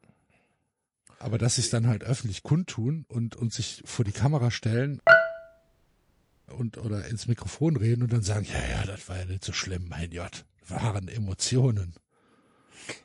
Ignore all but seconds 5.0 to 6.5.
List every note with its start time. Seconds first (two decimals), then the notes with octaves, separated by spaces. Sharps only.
5.07 E5 F6 F#6